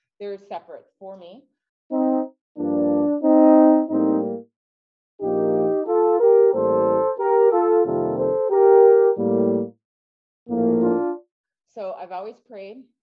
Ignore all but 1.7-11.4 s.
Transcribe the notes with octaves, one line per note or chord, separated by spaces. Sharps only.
C4 D#4
G2 F3 A#3 D4
C4 D#4
A2 G3 A#3 C4 D#4
A#1 A#2 F3 A#3 D#4 G4
F4 A4
G4 A#4
A1 A2 G3 A#3 A4 C5
G4 A#4
F4 A4
F2 C3 D#3 G3 A#3 F4 A4
A4 C5
G4 A#4
A2 G3 A#3
A#1 A2 F3 A#3
D4 F4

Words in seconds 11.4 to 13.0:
So I've always prayed.